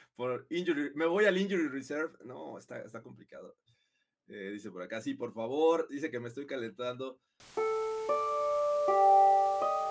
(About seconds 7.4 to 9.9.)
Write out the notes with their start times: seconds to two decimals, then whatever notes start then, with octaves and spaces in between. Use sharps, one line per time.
7.57 A4
8.09 D5
8.88 G4
9.62 D#5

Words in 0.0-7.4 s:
por injury. Me voy al injury reserve. No, está, está complicado. Eh, dice por acá, sí, por favor. Dice que me estoy calentando.